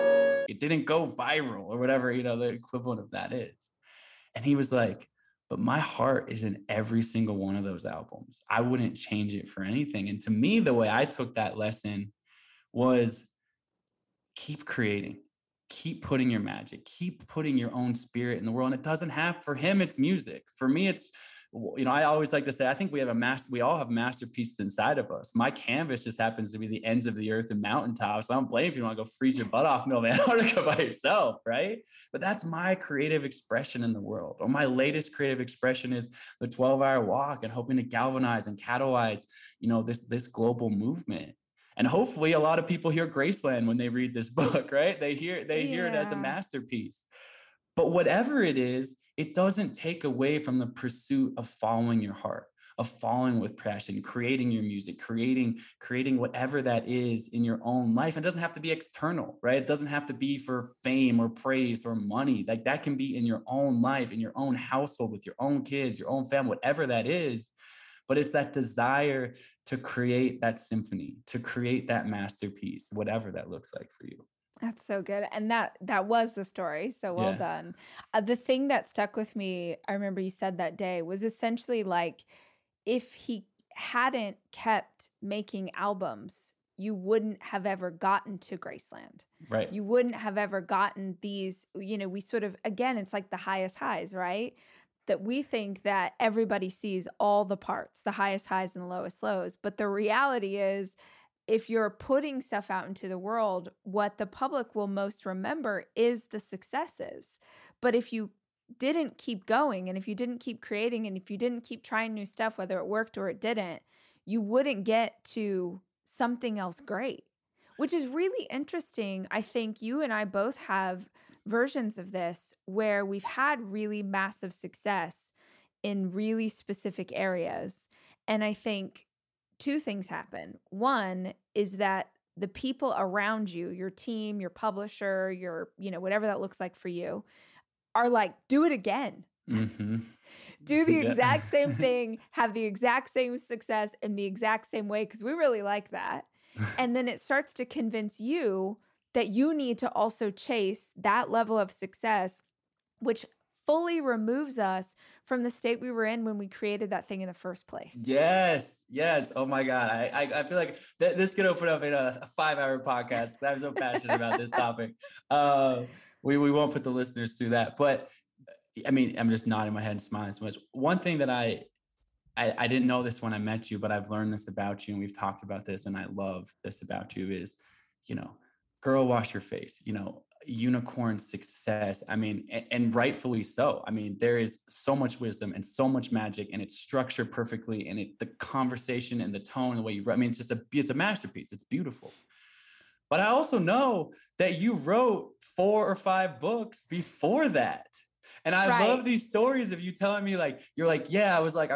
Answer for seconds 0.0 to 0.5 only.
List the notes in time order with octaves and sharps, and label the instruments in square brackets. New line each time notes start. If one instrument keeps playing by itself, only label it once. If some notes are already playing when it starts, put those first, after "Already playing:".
Already playing: [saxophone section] D#2 C#3 F3 A#3 C#5